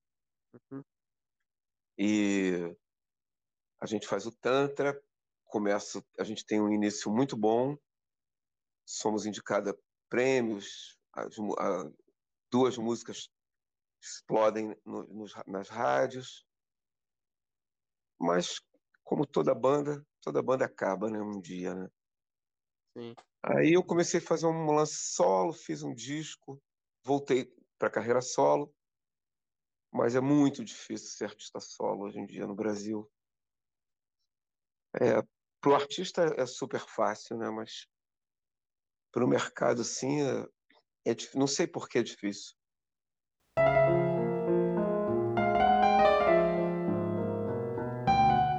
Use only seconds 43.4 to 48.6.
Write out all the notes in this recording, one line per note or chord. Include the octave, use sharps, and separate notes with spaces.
C#3 E5
F5
E5
F3
A#3
F3
G#3
A#2
G#3 F5
F5
F#5
G#3
G5
G#3 D#5
D5
F5
F3 E5
F3
G#2
A#3
B2
B2
D2 G5
F#5